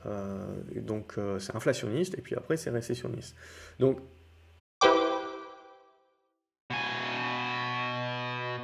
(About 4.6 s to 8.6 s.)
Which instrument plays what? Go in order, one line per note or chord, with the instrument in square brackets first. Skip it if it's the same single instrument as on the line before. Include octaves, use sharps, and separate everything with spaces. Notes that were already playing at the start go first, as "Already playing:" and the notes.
[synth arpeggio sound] E4 G4 B4 C5 G5 D6
[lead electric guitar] B2 G#5